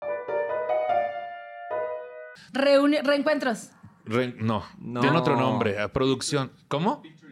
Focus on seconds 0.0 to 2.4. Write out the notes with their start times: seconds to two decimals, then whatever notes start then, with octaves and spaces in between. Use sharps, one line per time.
0.02 D5
0.08 B4
0.28 A#4 D5
0.49 B4 D#5
0.69 D#5 F#5
0.89 D5 F5
1.71 B4 D#5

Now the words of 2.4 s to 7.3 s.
Reuni- reencuentros. Re- no, No. tiene otro nombre. a producción. ¿Cómo?